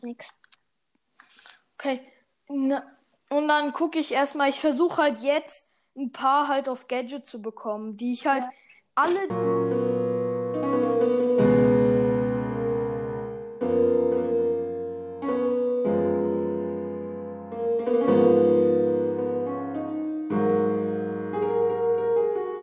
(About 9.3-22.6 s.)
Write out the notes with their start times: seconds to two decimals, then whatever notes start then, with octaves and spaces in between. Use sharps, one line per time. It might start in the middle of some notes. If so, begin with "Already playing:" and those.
Already playing: A#2 F#3 A#3
9.43 C#4
9.71 B3
10.54 D#4
10.63 C#4
10.73 B3
10.82 A#3
11.01 B3
11.20 B3
11.38 C#2 B2 G#3
12.50 A#3
13.61 F#2 F3 A#3 B3
14.12 B3
14.17 A#3
15.22 C#4
15.28 B3
15.85 F#2 F3 G#3
17.52 A#3
17.79 A#3
17.87 B3
17.93 A#3
18.01 C#4
18.07 G#2 F3 A#3 B3
19.18 B3
19.46 C#4
19.74 D#4
20.30 G#2 F#3 A#3
21.33 G#4
21.42 A#4
21.69 A#4
21.98 A#4
22.16 G#4
22.35 F#4